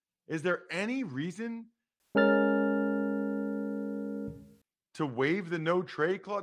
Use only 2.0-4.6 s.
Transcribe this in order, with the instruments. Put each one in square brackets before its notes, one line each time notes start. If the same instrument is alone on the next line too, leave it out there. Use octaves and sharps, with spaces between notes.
[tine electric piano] G#3 C#4 A#4 F6 A6